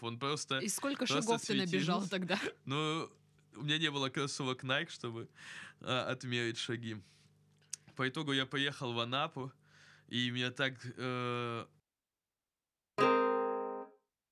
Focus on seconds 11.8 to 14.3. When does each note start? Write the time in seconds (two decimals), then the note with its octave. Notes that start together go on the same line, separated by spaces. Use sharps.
12.98 G#3 C4 A#4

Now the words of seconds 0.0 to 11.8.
Он просто... И сколько шагов ты набежал тогда? Ну, у меня не было кроссовок Nike, чтобы а, отмерить шаги. По итогу я поехал в Анапу, и меня так, э,